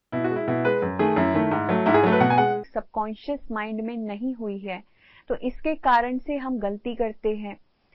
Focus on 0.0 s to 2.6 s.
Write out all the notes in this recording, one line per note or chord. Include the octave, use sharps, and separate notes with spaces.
B2 E4
F#4
G#3
E4
B2 E4
G#3 B4
F#2
D#3 A3 G#4
F#2 E4
D#3 A3
G#2
F#3 A3
G#2 E4
G#4
F#3 A3
B4
B2 F#5
G#5
G#3 F#5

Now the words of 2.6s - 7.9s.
सबकॉन्शियस माइंड में नहीं हुई है तो इसके कारण से हम गलती करते हैं।